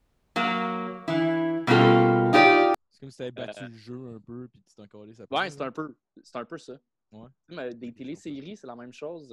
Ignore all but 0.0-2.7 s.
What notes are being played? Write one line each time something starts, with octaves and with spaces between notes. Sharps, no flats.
F#3 A#3
E3 E4
B2 G3 A#3 C#4 F4 A4
D#4 F4 G4 C5 D5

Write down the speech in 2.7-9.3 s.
C'est comme si t'avais battu Euh, le jeu un peu, puis tu t'en collais ça. Ouais, c'est un peu, c'est un peu ça. Ouais. Tu sais, mais Des téléséries, c'est la même chose.